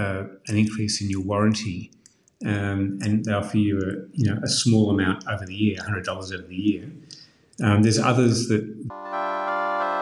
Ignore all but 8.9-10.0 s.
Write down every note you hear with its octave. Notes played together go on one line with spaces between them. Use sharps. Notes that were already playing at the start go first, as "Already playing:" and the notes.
Already playing: G3 D4 F4
A5
E5 G5
D5 F5
C5 E5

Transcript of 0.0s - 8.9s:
a, an increase in your warranty um, and they offer you a, you know, a small amount over the year, $100 over the year. Um, there's others that,